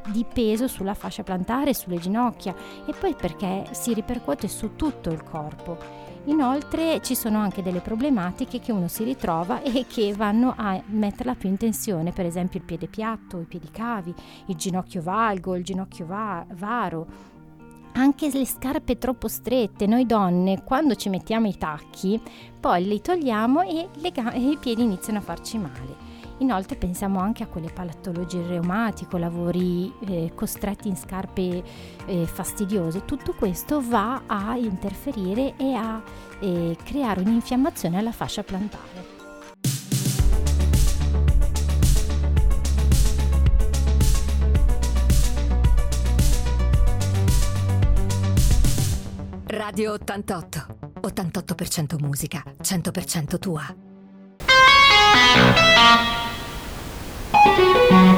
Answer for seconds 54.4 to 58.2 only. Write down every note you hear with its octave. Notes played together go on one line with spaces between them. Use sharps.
C5
C#5
G#4
B3
B1
E5
A#3
G#5
G4
F#4
B4
F#3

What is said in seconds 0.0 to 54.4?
di peso sulla fascia plantare, sulle ginocchia. E poi perché si ripercuote su tutto il corpo. Inoltre ci sono anche delle problematiche che uno si ritrova e che vanno a metterla più in tensione, per esempio il piede piatto, i piedi cavi, il ginocchio valgo, il ginocchio va- varo, anche le scarpe troppo strette, noi donne quando ci mettiamo i tacchi, poi li togliamo e, ga- e i piedi iniziano a farci male. Inoltre pensiamo anche a quelle patologie reumatiche, lavori eh, costretti in scarpe eh, fastidiose. Tutto questo va a interferire e a eh, creare un'infiammazione alla fascia plantare. Radio 88. 88% musica, 100% tua.